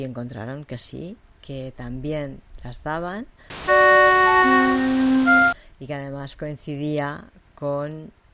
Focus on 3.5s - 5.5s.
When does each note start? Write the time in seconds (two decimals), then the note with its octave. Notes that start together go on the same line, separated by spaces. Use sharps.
3.69 F#4 D5
4.25 A5
4.44 C4
5.26 F5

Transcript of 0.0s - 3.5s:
encontraron que sí, que también las daban